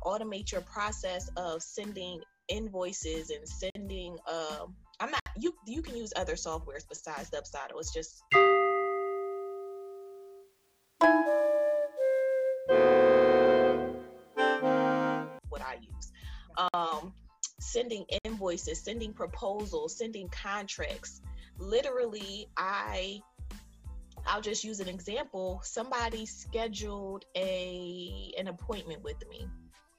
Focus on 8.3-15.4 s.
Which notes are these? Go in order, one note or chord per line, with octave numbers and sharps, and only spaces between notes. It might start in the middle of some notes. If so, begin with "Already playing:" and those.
G4 F5 D#6 B6 C7 F7
D#4 E4 G#5
D5
C5
D#2 A2 B3 F#4 C5
C4 D4 G4 A4
D#3 A#3 C4